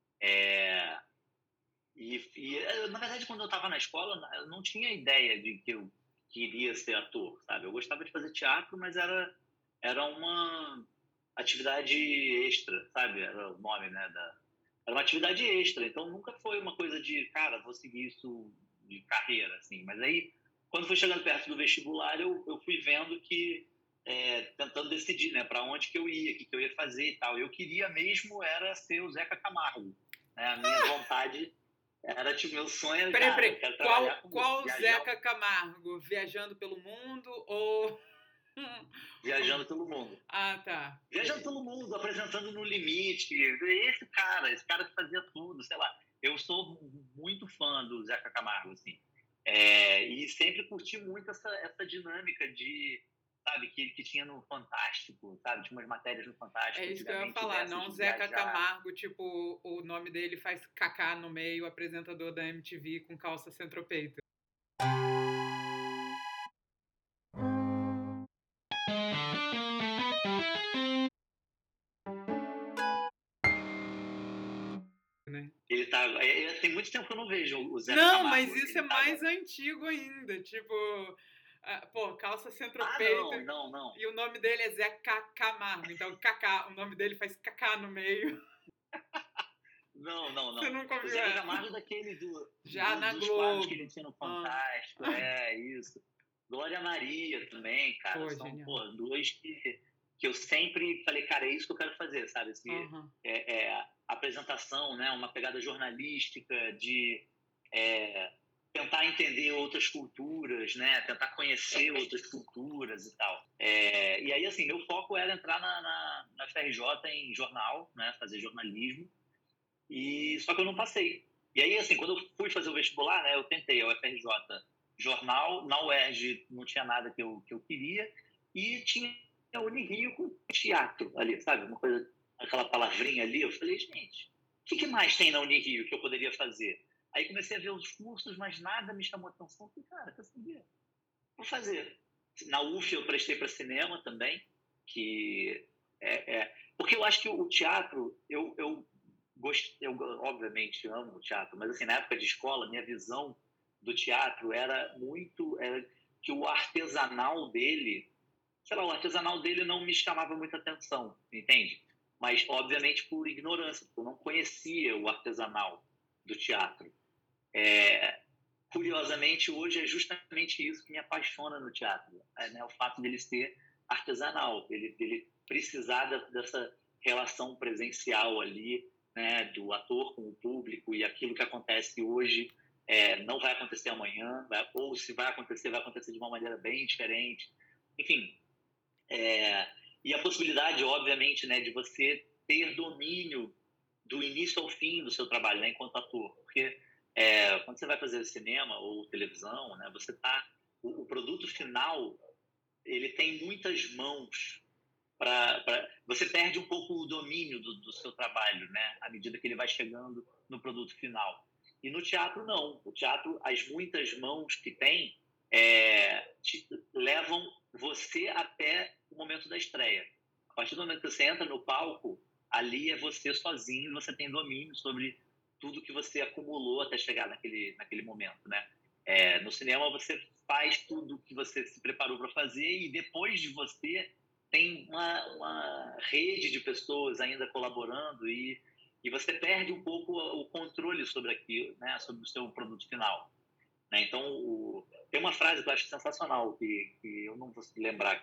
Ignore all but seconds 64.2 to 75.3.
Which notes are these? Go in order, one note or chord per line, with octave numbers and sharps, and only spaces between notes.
C3 G5 G#5 B5
G#2 C4
G#5
G#3
D3
D4
A#3
A3
B3
D#5
G3
E4
G#4
C4
G3
A3 C#4 D4
B4 G#5
G3 D#4 C7